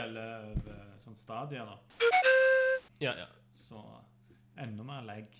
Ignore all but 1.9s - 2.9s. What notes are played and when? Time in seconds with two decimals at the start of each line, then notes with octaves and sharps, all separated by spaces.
2.01 A#4
2.12 F#5
2.23 C5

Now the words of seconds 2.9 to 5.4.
Ja, ja. Så enda mer lag.